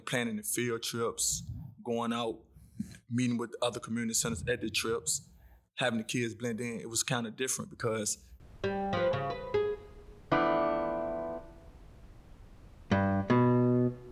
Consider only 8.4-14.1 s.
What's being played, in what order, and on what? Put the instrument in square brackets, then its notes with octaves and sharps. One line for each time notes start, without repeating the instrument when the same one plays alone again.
[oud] G3
F3 B4
C#3
B4
G#4
[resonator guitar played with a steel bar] E3 F3 A3 B3 D4 E4
[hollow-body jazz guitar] G2
B2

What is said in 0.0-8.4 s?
planning the field trips, going out, meeting with other community centers at the trips, having the kids blend in. It was kind of different because